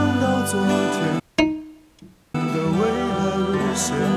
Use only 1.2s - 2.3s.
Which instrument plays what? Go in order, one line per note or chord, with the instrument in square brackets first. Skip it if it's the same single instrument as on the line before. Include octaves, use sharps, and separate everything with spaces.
[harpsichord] D#4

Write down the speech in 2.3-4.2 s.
的未来如现